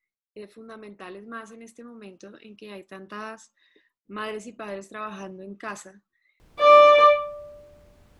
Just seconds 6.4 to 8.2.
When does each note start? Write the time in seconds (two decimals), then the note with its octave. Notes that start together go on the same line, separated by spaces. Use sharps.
6.59 D5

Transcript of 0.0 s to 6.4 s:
eh, fundamentales más en este momento en que hay tantas madres y padres trabajando en casa